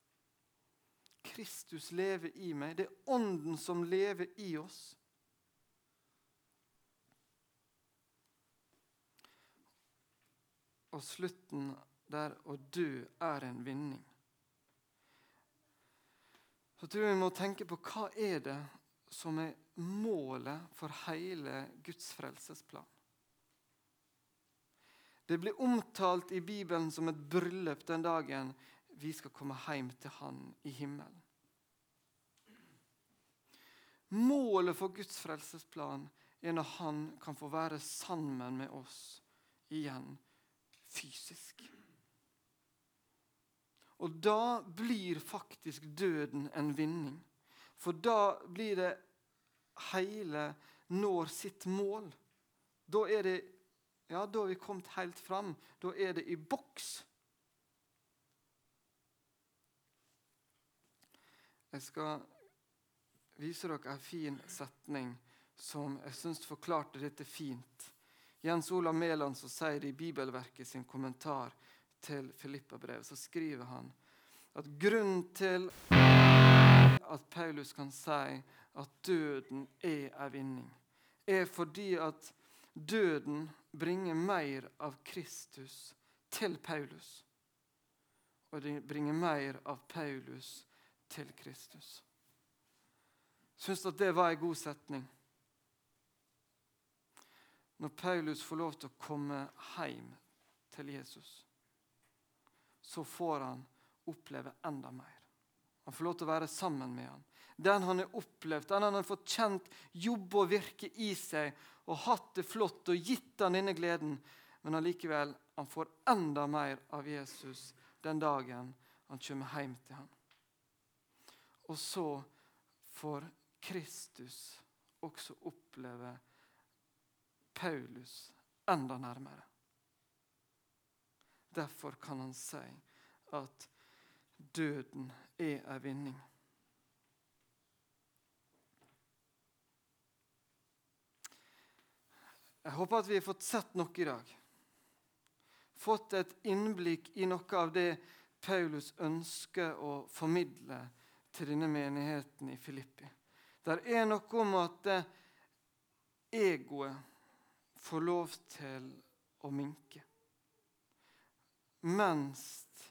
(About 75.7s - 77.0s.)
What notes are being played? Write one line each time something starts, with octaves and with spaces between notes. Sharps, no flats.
F2 C3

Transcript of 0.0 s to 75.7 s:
Kristus lever i meg. Det er Ånden som lever i oss. Og slutten der å dø er en vinning. Så tror jeg vi må tenke på hva er det som er målet for hele Guds frelsesplan. Det blir omtalt i Bibelen som et bryllup den dagen vi skal komme hjem til Han i himmelen. Målet for Guds frelsesplan er når Han kan få være sammen med oss igjen fysisk. Og da blir faktisk døden en vinning. For da blir det hele når sitt mål. Da er det ja, da har vi kommet helt fram. Da er det i boks. Jeg skal vise dere en fin setning som jeg syns forklarte dette fint. Jens Olav Mæland sier det i Bibelverket sin kommentar til Filippa-brevet. Så skriver han at grunnen til